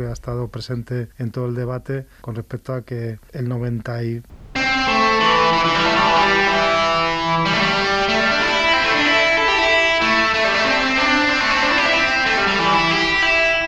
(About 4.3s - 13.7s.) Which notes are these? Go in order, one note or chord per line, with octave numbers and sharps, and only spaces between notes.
C4
A3
E3
E3
E3
G3
A3
G3
E3
G3
E3
G3
A3
G3
A3
G3
D4
E4
C4
A3
D4
E4
A4
G4
E4
A3
A3
G3
A3
C4
D4
C4
A3
C4
D4
E4
G4
E4
C4
A3
G3
G3
E3
E4
G4
E4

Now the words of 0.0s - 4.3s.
Que ha estado presente en todo el debate con respecto a que el 90